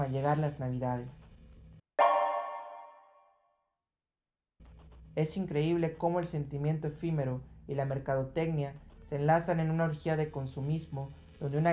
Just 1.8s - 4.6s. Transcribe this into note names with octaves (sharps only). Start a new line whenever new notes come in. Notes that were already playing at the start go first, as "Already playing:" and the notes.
D5 F5 G5 A#5 C6 C#6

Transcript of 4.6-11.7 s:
Es increíble cómo el sentimiento efímero y la mercadotecnia se enlazan en una orgía de consumismo donde una